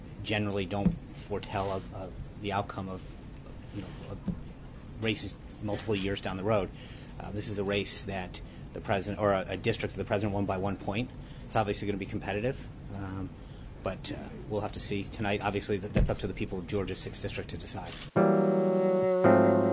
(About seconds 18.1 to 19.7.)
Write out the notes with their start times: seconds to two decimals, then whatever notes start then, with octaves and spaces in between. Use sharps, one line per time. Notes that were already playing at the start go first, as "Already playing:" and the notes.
18.16 E3 F#3 G3 A#3
19.24 G#2 F3 A3 C4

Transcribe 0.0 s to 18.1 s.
generally don't foretell a, a, the outcome of you know races multiple years down the road. Uh, this is a race that the president or a, a, district that the president won by one point. It's obviously going to be competitive. Um, but uh, we'll have to see tonight. Obviously, that's up to the people of Georgia's 6th District to decide.